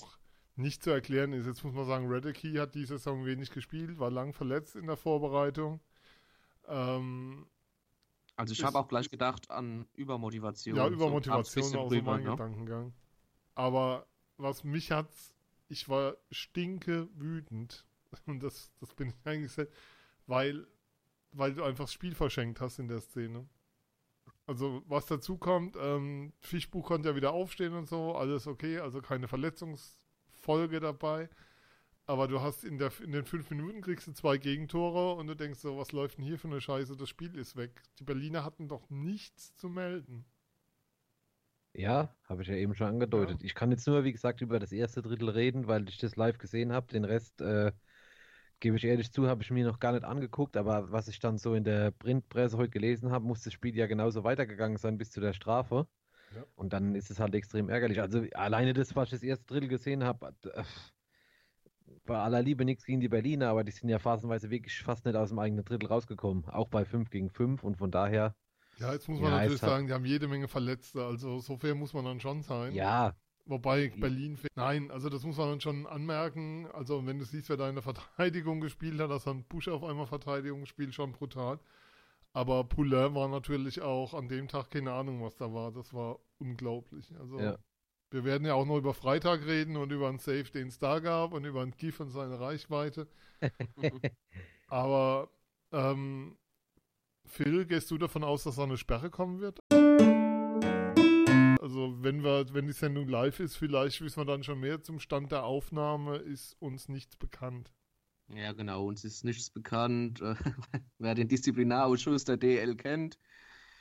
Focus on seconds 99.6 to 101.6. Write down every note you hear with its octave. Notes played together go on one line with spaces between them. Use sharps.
D4
A3
F#2
E4
C3